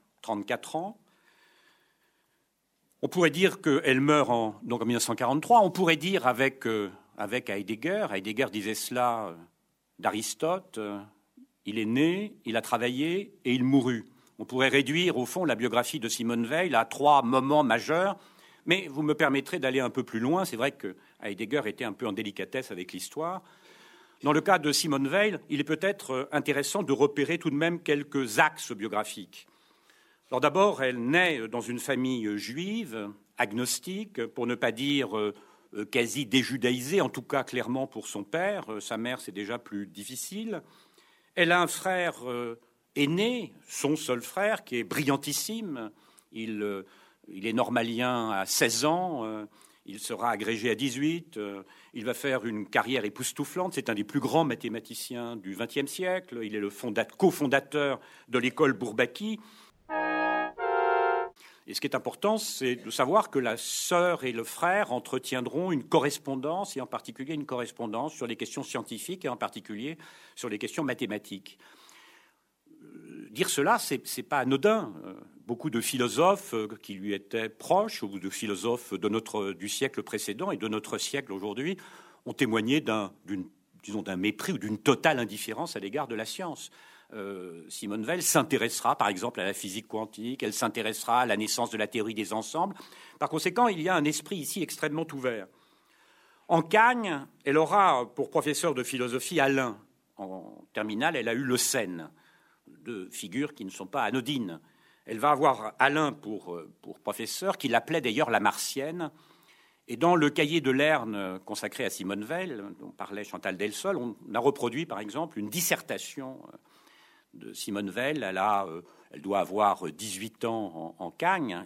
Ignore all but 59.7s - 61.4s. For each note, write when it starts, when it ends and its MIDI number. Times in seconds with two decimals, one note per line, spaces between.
59.91 60.46 35
59.91 60.46 63
59.91 60.46 80
60.59 61.24 66
60.59 61.24 67
60.59 61.24 69
60.59 61.24 70
60.59 61.24 72
60.59 61.24 77